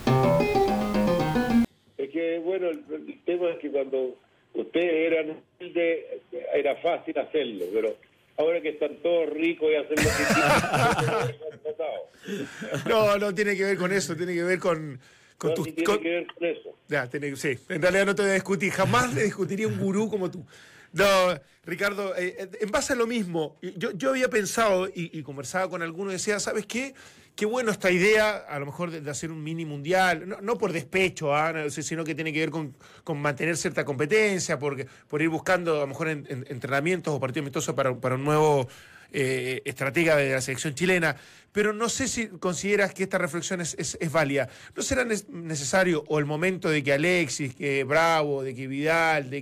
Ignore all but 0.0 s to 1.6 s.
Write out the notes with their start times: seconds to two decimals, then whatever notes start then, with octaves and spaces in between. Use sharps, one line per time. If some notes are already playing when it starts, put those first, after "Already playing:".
0.07 C3
0.23 E2
0.40 G#4
0.55 G4
0.68 G#2
0.81 G#3
0.94 G#2
1.07 F3
1.19 D#3
1.35 B3
1.50 A#3